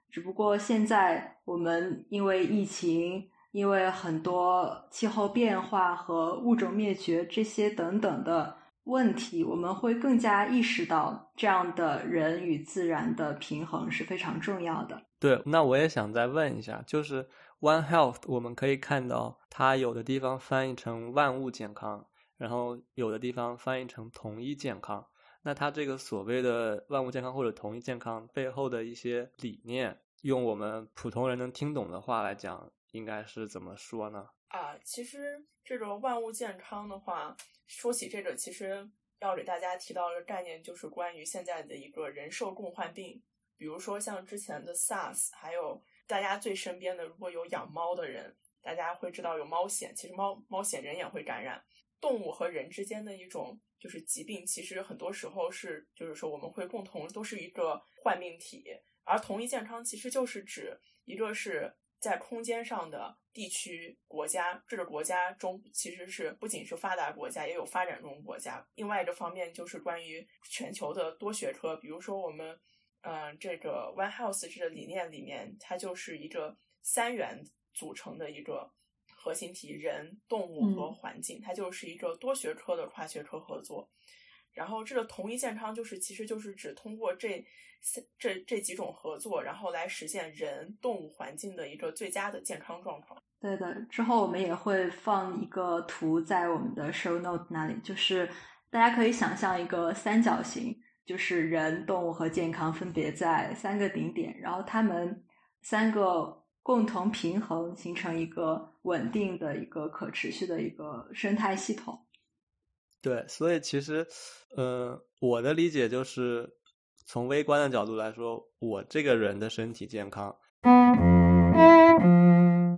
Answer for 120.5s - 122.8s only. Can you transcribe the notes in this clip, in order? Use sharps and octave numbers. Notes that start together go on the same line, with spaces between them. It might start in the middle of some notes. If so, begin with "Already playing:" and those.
B3
F2
E4
F3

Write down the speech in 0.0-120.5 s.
只不过现在我们因为疫情，因为很多气候变化和物种灭绝这些等等的。问题，我们会更加意识到这样的人与自然的平衡是非常重要的。对，那我也想再问一下，就是 One Health，我们可以看到它有的地方翻译成万物健康，然后有的地方翻译成统一健康。那它这个所谓的万物健康或者统一健康背后的一些理念，用我们普通人能听懂的话来讲，应该是怎么说呢？啊，其实这个万物健康的话。说起这个，其实要给大家提到一个概念，就是关于现在的一个人兽共患病。比如说像之前的 SARS，还有大家最身边的，如果有养猫的人，大家会知道有猫癣。其实猫猫癣人也会感染。动物和人之间的一种就是疾病，其实很多时候是就是说我们会共同都是一个患病体，而同一健康其实就是指一个是。在空间上的地区、国家，这个国家中其实是不仅是发达国家，也有发展中国家。另外一个方面就是关于全球的多学科，比如说我们，嗯，这个 One Health 这个理念里面，它就是一个三元 组成的一个核心体：人、动物和环境。它就是一个多学科的跨学科合作。然后这个同一健康就是其实就是指通过这这这几种合作，然后来实现人、动物、环境的一个最佳的健康状况。对的，之后我们也会放一个图在我们的 show note 那里，就是 大家可以想象一个三角形，就是人、动物和健康分别在三个顶点，然后它们三个共同平衡，形成一个稳定的一个可持续的一个生态系统。对，所以其实，呃，我的理解就是从微观的角度来说，我这个人的身体健康。